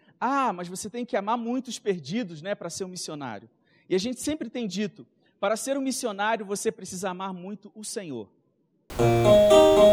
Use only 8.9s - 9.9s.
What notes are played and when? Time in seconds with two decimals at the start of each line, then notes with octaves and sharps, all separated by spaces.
8.99 A#2
9.25 G#3
9.50 D#4 G4
9.77 G#3